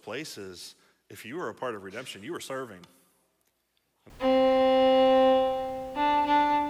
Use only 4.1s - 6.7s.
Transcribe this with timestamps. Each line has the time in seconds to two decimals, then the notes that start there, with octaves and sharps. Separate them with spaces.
4.21 C4
5.96 D4
6.26 D4